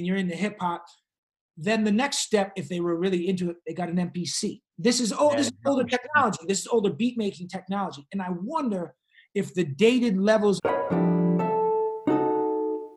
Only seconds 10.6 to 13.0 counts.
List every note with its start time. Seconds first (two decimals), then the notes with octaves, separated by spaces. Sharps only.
10.65 A#4 C#5 D#5 F#5 B5
10.90 D3 F3 G3 E4
11.39 A4 E5
12.07 D#4 F#4 A4 D#5